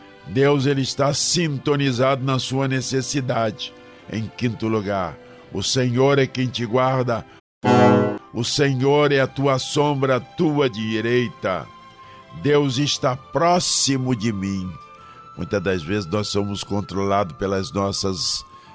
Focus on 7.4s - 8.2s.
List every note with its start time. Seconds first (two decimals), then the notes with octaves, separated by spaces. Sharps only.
7.64 G#2 B2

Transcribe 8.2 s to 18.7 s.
o Senhor é a tua sombra, a tua direita. Deus está próximo de mim. Muitas das vezes nós somos controlados pelas nossas